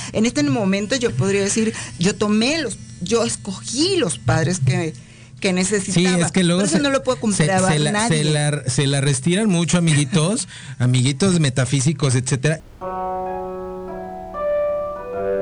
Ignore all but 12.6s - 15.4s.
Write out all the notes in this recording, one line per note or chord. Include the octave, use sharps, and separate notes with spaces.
F#3
G#5
E4
D5
B4
G2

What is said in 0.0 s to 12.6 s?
en este momento yo podría decir, yo tomé los, yo escogí los padres que que necesitaba. Sí, es que luego eso no lo puedo comprobar se, nadie. Se la, restiran mucho, amiguitos, amiguitos metafísicos, etcétera.